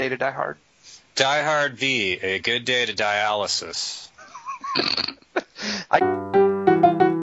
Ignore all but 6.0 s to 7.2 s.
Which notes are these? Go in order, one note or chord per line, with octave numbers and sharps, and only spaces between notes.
G2 F#4
G3 G4
E3 F#4
F4
E3 F#4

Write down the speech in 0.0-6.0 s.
day to Die Hard? Die Hard V, a good day to dialysis. I